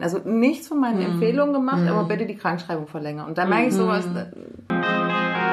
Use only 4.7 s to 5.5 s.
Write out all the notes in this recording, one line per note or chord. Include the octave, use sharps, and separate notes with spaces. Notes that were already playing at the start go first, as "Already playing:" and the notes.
Already playing: F3 G#3 C4
C5 D#5
G#4 C5
F#4 A#4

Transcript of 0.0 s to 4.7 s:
Also nichts von meinen mm. Empfehlungen gemacht, mm. aber bitte die Krankschreibung verlängern. Und da merke ich mhm. sowas,